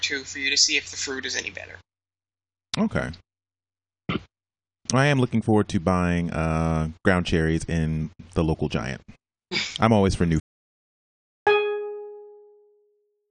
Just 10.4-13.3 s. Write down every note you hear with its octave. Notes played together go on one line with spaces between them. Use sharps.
G#4 G#5